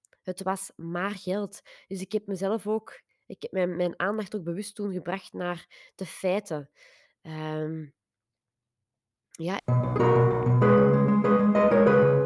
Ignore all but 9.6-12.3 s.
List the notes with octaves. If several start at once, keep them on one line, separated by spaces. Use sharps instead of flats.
B2
B1
G#4
B2 F#4 A#4
B2
B1
B2
G#3 G#4 B4
C#3
G#3
G#3
G#3 G#4 B4
G#3
G#3 B4 D#5
G#3 A#4 C#5
C#3 G#4 B4
C#3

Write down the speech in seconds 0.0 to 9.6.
Het was maar geld. Dus ik heb mezelf ook, ik heb mijn, mijn aandacht ook bewust toen gebracht naar de feiten. Um, ja,